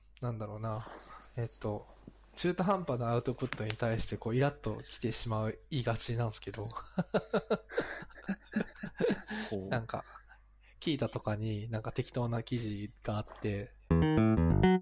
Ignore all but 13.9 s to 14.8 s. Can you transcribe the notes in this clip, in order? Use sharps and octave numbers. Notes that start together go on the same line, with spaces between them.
E2
D#3
A2
E2
G1
F#3